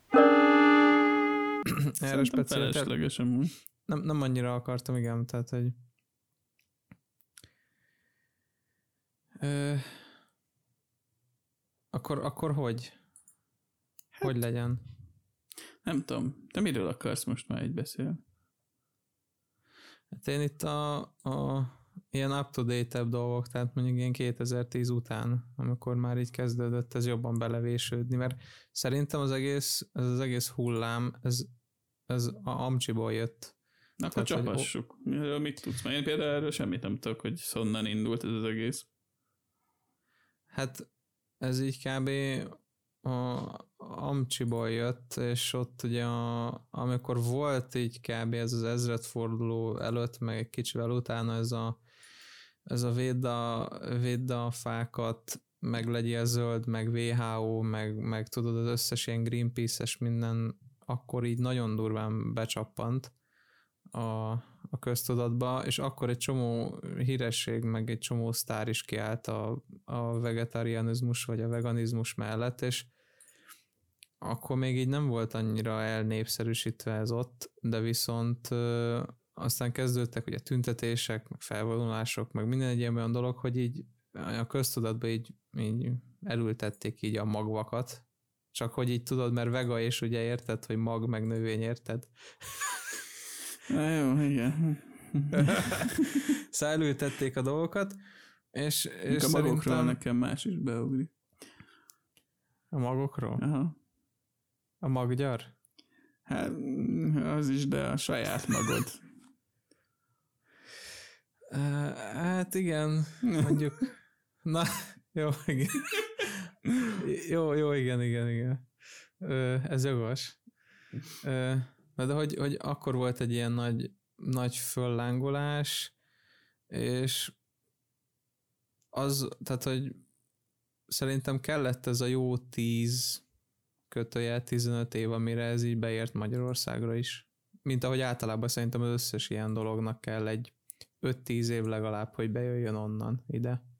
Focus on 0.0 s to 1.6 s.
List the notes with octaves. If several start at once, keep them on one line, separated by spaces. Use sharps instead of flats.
C#4 D4 G#4 A#4 D5